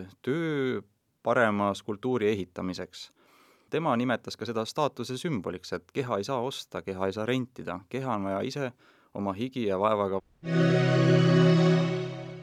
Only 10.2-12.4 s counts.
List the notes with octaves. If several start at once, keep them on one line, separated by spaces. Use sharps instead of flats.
C3 E3 F#4 C#5 D#5 F#5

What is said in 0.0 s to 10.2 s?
töö parema skulptuuri ehitamiseks. tema nimetas ka seda staatuse sümboliks, et keha ei saa osta, keha ei saa rentida, keha on vaja ise oma higi ja vaevaga